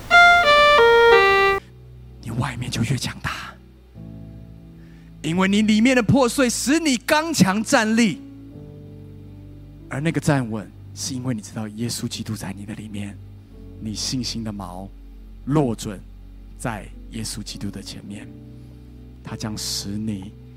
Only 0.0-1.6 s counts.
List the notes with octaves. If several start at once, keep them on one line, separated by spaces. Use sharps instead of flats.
F5
D5
A#4
G4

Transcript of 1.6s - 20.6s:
你外面就越强大，因为你里面的破碎使你刚强站立。而那个站稳，是因为你知道耶稣基督在你的里面，你信心的锚落准在耶稣基督的前面，他将使你